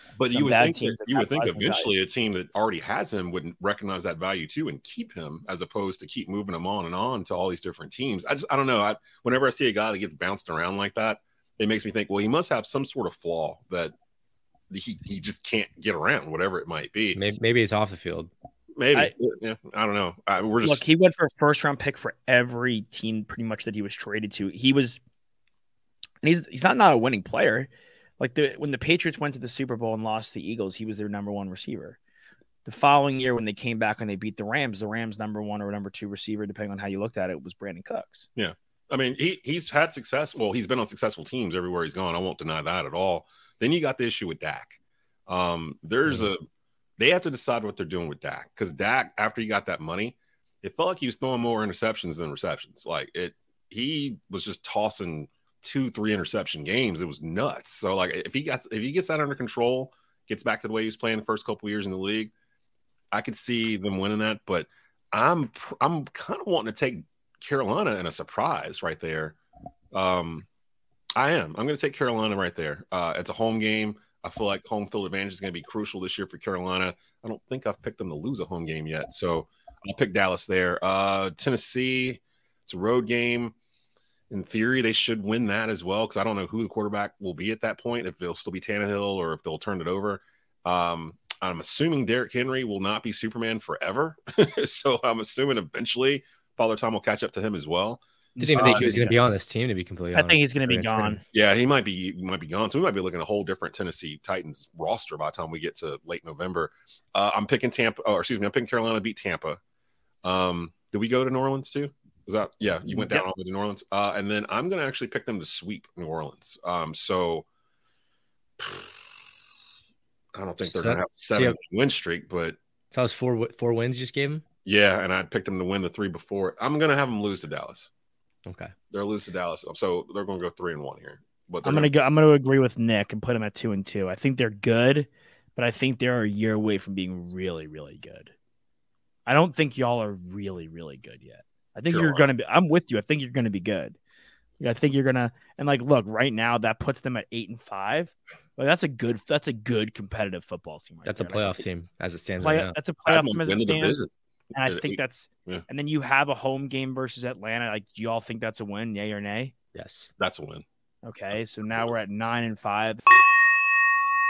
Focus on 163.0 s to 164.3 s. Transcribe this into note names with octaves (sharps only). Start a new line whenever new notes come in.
C#6 A#6